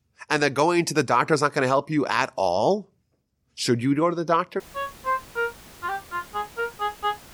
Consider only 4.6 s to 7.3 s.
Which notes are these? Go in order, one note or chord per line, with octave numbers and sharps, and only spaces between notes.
C#5
C5
A#4
F4
G4
F4
G#4
A#4
G#4
G#4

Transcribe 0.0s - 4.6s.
and that going to the doctor is not going to help you at all? Should you go to the doctor?